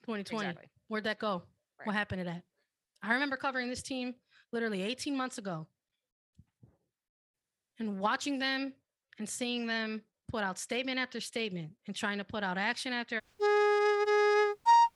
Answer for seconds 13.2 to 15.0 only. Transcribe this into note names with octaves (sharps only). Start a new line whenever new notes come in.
G#4
G#4
A#5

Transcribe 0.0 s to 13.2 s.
2020. Exactly. Where'd that go? Right. What happened to that? I remember covering this team literally 18 months ago and watching them and seeing them put out statement after statement and trying to put out action after